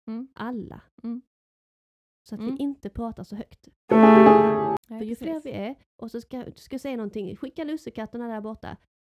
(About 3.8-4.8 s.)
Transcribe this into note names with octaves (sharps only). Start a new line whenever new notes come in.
A3 A4
G#4
G4
G#4